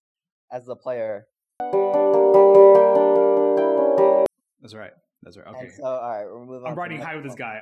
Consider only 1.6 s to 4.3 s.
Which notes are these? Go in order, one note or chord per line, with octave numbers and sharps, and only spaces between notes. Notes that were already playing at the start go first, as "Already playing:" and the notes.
Already playing: B3 D4 F#5
G3
D4
A#3
G3
G3
A#3 G5
D4
A#3
D4
E4 G5
C#4
G3 A#5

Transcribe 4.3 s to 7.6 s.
That's right. That's right. Okay. And so, all right, we're moving. I'm to riding high with next this guy.